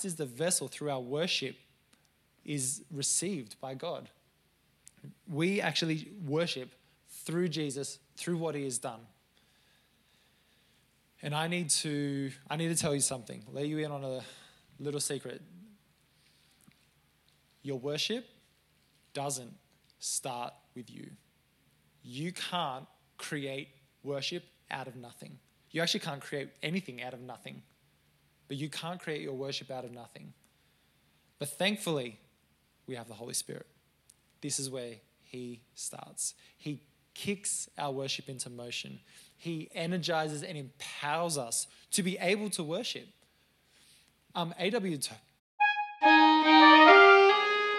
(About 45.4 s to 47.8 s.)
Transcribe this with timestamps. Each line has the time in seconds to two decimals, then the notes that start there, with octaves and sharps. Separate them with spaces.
45.60 G#5
46.03 D#4 G#5
46.45 D#4 G5
46.61 D5
46.74 D#5
46.86 G4 F5
47.29 G#4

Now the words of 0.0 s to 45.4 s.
is the vessel through our worship is received by God. We actually worship through Jesus, through what he has done. And I need to I need to tell you something. Let you in on a little secret. Your worship doesn't start with you. You can't create worship out of nothing. You actually can't create anything out of nothing. But you can't create your worship out of nothing. But thankfully, we have the Holy Spirit. This is where He starts. He kicks our worship into motion, He energizes and empowers us to be able to worship. Um, A.W.